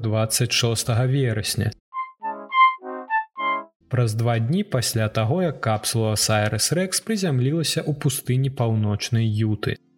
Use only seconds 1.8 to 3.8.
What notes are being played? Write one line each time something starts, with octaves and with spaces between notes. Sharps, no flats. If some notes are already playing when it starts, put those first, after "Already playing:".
C6
G#3 C#4 E4 A5
C6
C4 D#4 F#4
A5
G#3 C#4 E4 C6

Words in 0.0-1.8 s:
26 верасня.